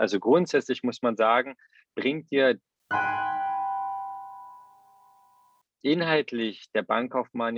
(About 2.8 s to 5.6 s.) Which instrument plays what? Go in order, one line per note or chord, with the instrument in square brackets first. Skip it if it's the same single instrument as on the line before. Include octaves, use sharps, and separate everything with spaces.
[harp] G5 G#5 B5 C6 F#6